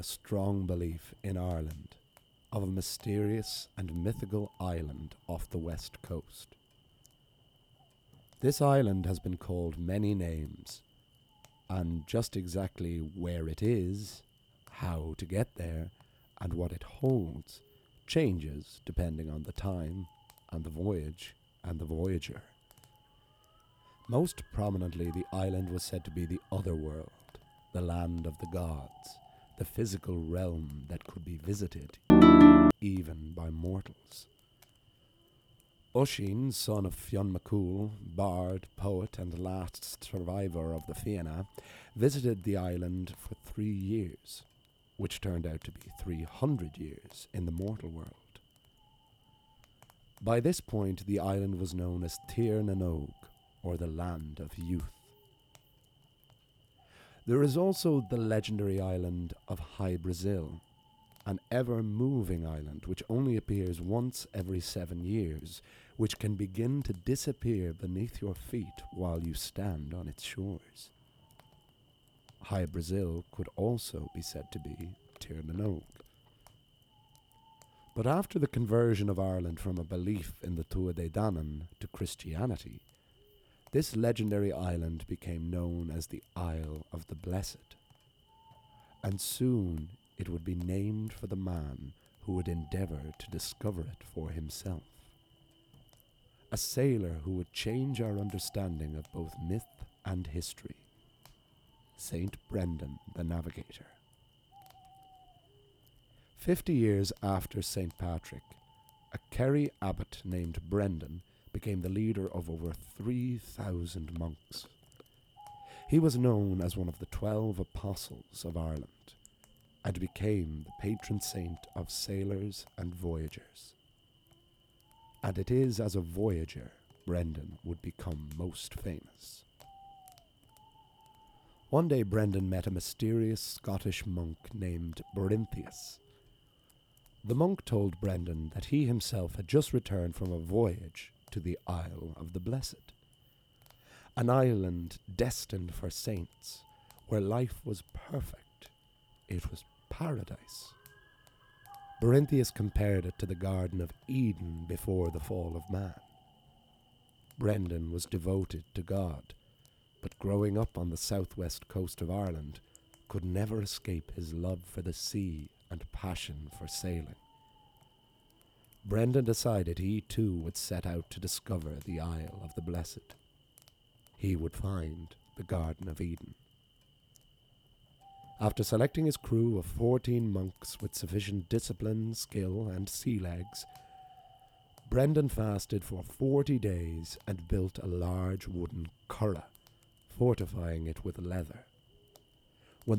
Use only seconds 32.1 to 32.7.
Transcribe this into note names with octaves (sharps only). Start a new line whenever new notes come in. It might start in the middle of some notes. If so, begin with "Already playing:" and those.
Already playing: D#2 D#3 F#3 D4
E4
D4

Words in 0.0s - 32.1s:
a strong belief in Ireland of a mysterious and mythical island off the west coast. This island has been called many names, and just exactly where it is, how to get there, and what it holds changes depending on the time and the voyage and the voyager. Most prominently, the island was said to be the other world, the land of the gods, the physical realm that could be visited